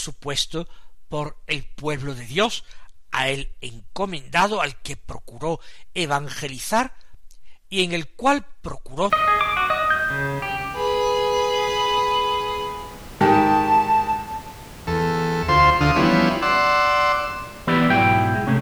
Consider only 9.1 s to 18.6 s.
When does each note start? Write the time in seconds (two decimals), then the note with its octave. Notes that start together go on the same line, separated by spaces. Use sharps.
9.13 D#5
9.28 G#4
9.41 D6
9.57 F#4
9.70 D#5
9.90 G6
10.10 C#3
10.42 G4
10.76 G#4 B4
13.21 G#2 D#3 G4 A5
14.87 E2 A4
15.49 D2 F4 C5 C6
15.81 D2 D3 F5 D#6
15.96 E3 F3 G3 B3 C#4 E4
16.42 D5 F#5 C6 E6
17.67 E3 B3 E4 G4 B4 D5
17.90 B1 G#2 F#3 E4 G5
18.35 G#3
18.47 C3 A3 C#4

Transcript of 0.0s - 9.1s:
supuesto por el pueblo de Dios, a él encomendado, al que procuró evangelizar y en el cual procuró